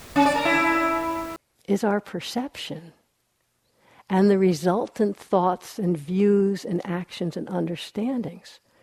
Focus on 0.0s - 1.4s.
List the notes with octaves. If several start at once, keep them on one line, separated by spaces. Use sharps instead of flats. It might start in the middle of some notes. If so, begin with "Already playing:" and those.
C#4
D5
A#4
E4